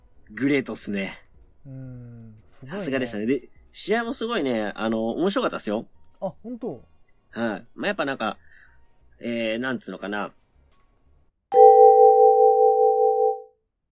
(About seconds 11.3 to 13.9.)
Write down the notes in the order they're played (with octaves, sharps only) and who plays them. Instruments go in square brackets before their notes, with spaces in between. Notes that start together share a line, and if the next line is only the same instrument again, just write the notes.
[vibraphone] A4 B4 G5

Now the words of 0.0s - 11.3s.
グレートっすね。うん。さすがでしたね。で、試合もすごいね、あの、面白かったですよ。あ本当？はい。まあ、やっぱなんか、えー、なんつうのかな。